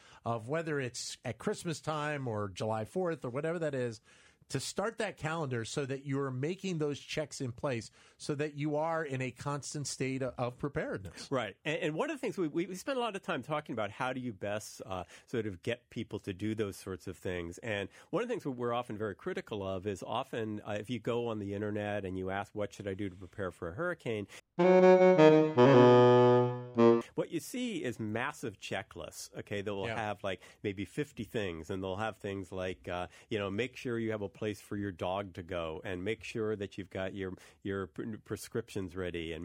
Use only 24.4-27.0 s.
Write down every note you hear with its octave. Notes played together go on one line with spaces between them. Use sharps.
F3
F#3
F#3
F#3
D#3
D#3
B2
C#3
B2
A#2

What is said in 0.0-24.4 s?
of whether it's at Christmas time or July 4th or whatever that is to start that calendar so that you're making those checks in place so that you are in a constant state of preparedness. Right. And, and one of the things we, we, spend a lot of time talking about how do you best uh, sort of get people to do those sorts of things. And one of the things we're often very critical of is often uh, if you go on the internet and you ask, what should I do to prepare for a hurricane?